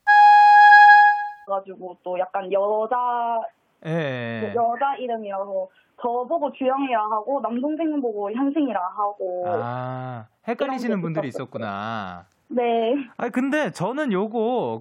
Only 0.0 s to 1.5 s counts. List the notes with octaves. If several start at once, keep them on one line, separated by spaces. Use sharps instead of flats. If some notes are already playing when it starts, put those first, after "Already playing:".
G#5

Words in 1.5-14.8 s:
가지고 또 약간 여자 예. 여자 이름이라서 저보고 주영이라 하고 남동생 보고 현승이라 하고 아 헷갈리시는 분들이 있었구나. 네아 근데 저는 요거